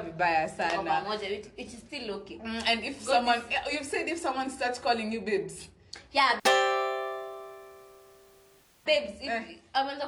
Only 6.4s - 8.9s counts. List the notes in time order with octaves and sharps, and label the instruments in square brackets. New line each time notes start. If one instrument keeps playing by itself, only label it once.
[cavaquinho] G4 C5 D5 E5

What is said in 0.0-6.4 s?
vibaya sana. pamoja, it, it is still okay. Mm, and if God someone, you've said if someone starts calling you babes, yeah